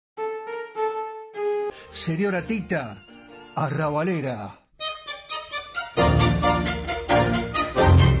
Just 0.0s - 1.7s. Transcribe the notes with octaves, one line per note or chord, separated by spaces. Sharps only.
A4
A#4
A4
G#4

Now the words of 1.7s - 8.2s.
Señora Tita, Arrabalera.